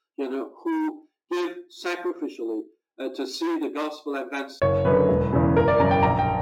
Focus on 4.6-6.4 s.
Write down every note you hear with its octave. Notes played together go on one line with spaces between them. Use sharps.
F#1 C#5
F#2 D3 B4
E1
E2 C#3
F#1 A#4
D5
F#2 C#3 A#5
G5
A#1 A#5
G5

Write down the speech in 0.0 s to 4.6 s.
you know, who give sacrificially uh, to see the gospel advance